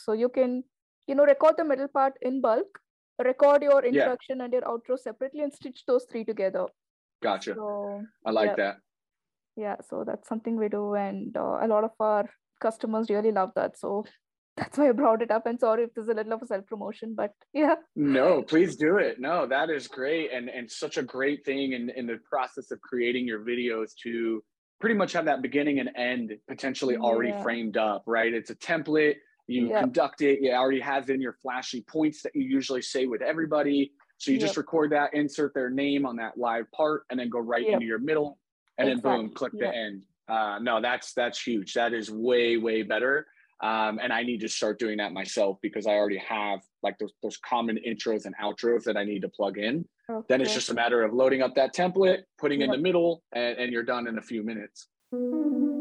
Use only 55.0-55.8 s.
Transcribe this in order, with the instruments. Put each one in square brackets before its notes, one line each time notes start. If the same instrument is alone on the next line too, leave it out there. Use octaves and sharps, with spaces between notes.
[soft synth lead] B3
D#4
D4
B3
D4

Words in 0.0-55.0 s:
So you can, you know, record the middle part in bulk record your introduction yeah. and your outro separately and stitch those three together. Gotcha. So, I like yeah. that. Yeah, so that's something we do, and uh, a lot of our customers really love that. So that's why I brought it up. And sorry if there's a little of a self promotion, but yeah. No, please do it. No, that is great, and and such a great thing in in the process of creating your videos to pretty much have that beginning and end potentially already yeah. framed up. Right? It's a template. You yep. conduct it. You already have in your flashy points that you usually say with everybody. So you yep. just record that, insert their name on that live part, and then go right yep. into your middle, and exactly. then boom, click the end. Uh, no, that's that's huge. That is way way better um, and I need to start doing that myself because I already have like those, those common intros and outros that I need to plug in. Okay. Then it's just a matter of loading up that template, putting yep. in the middle, and, and, you're done in a few minutes.